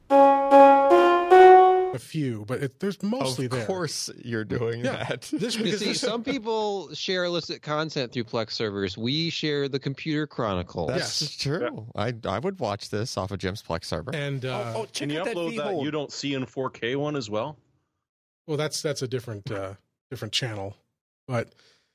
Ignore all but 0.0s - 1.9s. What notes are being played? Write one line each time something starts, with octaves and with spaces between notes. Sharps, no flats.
C#4
C#4
F4
F#4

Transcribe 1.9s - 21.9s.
a few, but it, there's mostly of there. course, you're doing Yeah. that. This You see, some people share illicit content through Plex servers. We share the Computer Chronicle. That's Yes. true. I I would watch this off of Jim's Plex server. and uh, oh, check Can you out that upload that you don't see in 4K one as well? well, that's that's a different uh, different channel, but